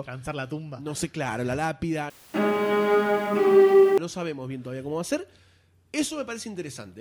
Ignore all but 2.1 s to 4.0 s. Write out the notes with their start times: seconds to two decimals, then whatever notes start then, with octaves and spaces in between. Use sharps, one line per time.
2.34 G#3
3.36 G4